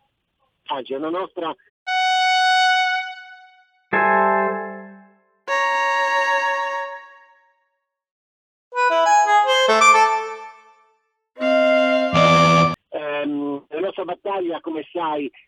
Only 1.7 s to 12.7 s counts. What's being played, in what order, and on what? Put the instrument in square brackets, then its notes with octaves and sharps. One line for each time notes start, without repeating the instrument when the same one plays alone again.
[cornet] F#5
[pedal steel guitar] G3 A4 C5 E5 G#5
[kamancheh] C#5 A#5
[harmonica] B4
E4
G#5
G#4
C5
A3
D6
A4
[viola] C4 F5 [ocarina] D#5
[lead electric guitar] E2 D5 [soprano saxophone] D6